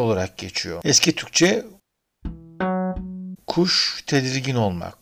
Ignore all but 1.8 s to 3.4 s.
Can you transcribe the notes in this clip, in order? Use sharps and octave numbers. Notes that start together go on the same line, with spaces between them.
E3
F#3
F#3